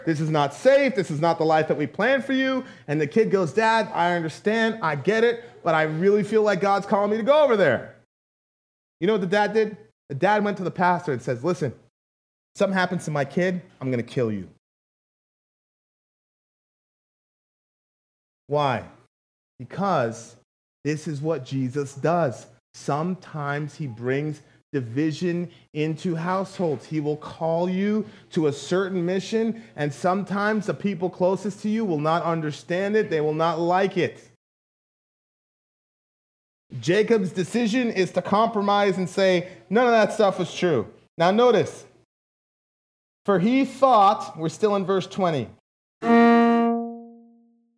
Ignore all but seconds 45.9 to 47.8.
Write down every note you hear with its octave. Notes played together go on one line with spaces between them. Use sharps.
A#3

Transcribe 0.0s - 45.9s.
This is not safe. This is not the life that we planned for you. And the kid goes, Dad, I understand. I get it. But I really feel like God's calling me to go over there. You know what the dad did? The dad went to the pastor and says, Listen, something happens to my kid, I'm going to kill you. Why? Because this is what Jesus does. Sometimes he brings division into households. He will call you to a certain mission, and sometimes the people closest to you will not understand it, they will not like it. Jacob's decision is to compromise and say, none of that stuff was true. Now, notice, for he thought, we're still in verse 20,